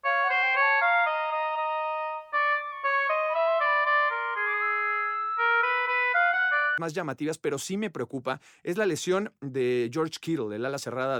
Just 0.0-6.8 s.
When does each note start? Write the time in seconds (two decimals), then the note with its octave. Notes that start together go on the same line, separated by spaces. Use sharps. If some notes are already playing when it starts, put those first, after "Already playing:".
0.04 C#5 F5
0.24 F#5
0.30 C5
0.43 G5
0.56 C#5
0.62 A5
0.81 F5 A#5
1.06 D#5
1.32 D#5
1.57 D#5
2.33 D5 C#6
2.53 D6
2.72 C#6
2.84 C#5
2.90 C#6
3.09 D#5 C6
3.29 B5
3.35 E5
3.47 C6
3.61 D5
3.66 B5
3.86 D5 C6
4.11 A#4
4.36 G#4
4.47 D6
4.54 D#6
4.61 E6
5.38 A#4
5.63 B4
5.88 B4
6.13 F5 F#6
6.33 F#5
6.51 D5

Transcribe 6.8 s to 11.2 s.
más llamativas, pero sí me preocupa, es la lesión de George Kittle, el ala cerrada